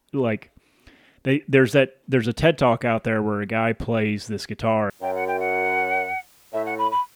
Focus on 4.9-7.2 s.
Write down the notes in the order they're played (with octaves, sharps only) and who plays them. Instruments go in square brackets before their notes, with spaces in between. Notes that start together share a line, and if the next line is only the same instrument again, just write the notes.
[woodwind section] F#2 [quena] G5
[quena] F#5
G5
F#5
[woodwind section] A2 [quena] E5
[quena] F#5
B5
B5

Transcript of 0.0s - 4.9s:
like they there's that there's a TED talk out there where a guy plays this guitar